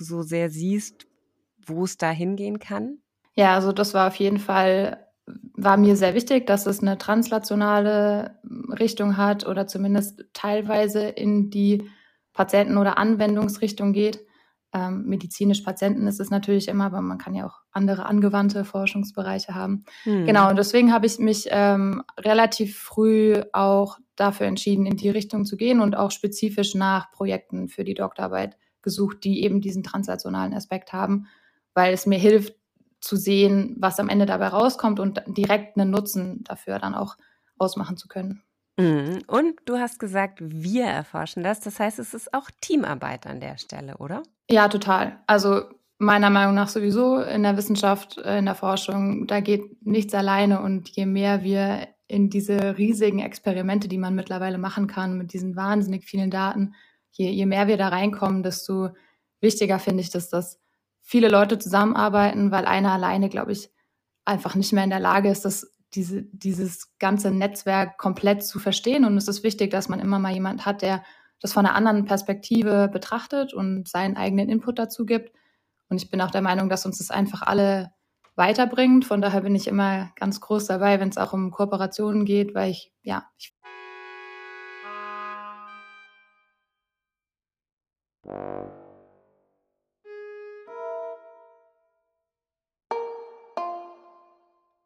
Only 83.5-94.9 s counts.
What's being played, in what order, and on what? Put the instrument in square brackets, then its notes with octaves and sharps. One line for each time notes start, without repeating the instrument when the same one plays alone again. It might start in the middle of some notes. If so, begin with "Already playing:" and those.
[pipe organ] F#4 G#4 B4
[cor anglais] G#3
[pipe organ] G5
[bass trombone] G1
[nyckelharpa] G#4
[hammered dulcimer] E4 [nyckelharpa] A#4
[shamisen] A#4
F4